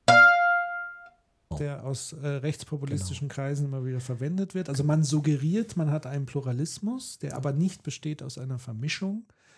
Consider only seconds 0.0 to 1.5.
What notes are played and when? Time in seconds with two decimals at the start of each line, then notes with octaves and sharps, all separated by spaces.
0.08 F5